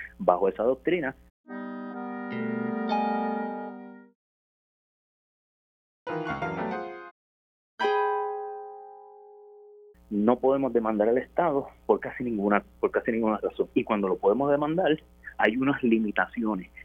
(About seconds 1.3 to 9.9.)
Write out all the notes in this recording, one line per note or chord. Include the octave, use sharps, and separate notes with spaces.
G3 B3 D#4
G3 B3 A#4
B2 A3
A4 D#5 G#5
D#3 E3 F4 A#4 B4
C#2 F5 C#6 F#6
A1 F#2 E3 F#3 A#4 F5
F#3 G3 A3 B3 G4
F4 G#4 C5 F#5
G#4 C5 G5 G#5 B5 G6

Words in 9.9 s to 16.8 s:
no podemos demandar al Estado por casi ninguna por casi ninguna razón y cuando lo podemos demandar hay unas limitaciones